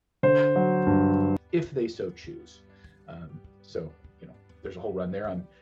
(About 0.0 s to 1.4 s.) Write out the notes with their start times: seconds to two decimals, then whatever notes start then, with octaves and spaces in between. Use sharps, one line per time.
0.23 D3 C5
0.56 F#3
0.87 G2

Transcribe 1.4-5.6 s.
if they so choose. Um, so, you know, there's a whole run there on